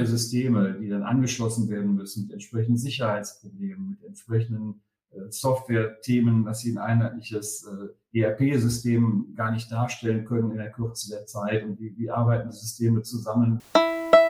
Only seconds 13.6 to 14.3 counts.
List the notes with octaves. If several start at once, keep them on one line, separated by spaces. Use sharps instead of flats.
E4
E5